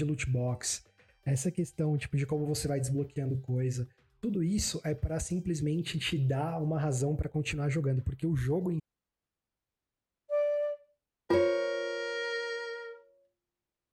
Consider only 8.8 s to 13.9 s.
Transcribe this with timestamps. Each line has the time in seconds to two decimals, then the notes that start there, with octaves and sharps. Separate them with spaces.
10.29 D5
11.30 F4 A#4 C5 C#5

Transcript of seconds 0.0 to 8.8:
loot box, essa questão, tipo, de como você vai desbloqueando coisa, tudo isso é para simplesmente te dar uma razão para continuar jogando, porque o jogo em